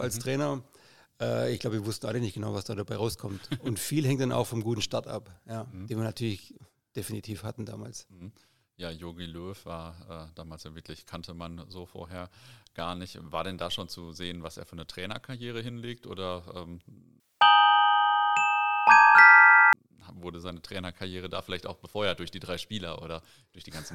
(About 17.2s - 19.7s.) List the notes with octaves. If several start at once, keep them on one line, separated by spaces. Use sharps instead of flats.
G#5 A#5 D#6 G6 F#7 G7
E7
A5 A#5 D6 G6 G#6 D#7
F6 G6 B6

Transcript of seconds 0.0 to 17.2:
als mhm. Trainer. Äh, ich glaube, wir wussten alle nicht genau, was da dabei rauskommt. und viel hängt dann auch vom guten Start ab, ja, mhm. den wir natürlich definitiv hatten damals. Ja, Yogi Löw war äh, damals ja wirklich, kannte man so vorher gar nicht. War denn da schon zu sehen, was er für eine Trainerkarriere hinlegt oder ähm,